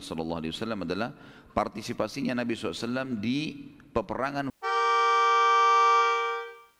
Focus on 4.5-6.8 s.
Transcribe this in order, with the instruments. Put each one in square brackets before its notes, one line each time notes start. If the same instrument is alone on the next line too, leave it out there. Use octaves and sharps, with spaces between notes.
[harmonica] G4 A#4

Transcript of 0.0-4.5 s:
sallallahu alaihi wasallam adalah partisipasinya Nabi SAW di peperangan